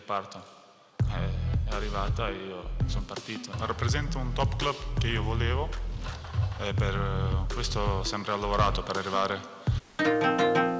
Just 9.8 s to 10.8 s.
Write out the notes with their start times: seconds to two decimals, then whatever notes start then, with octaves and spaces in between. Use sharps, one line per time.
9.99 D#4
10.04 A#2 F4
10.21 F3 C4
10.38 A#2 F4
10.55 F3 C4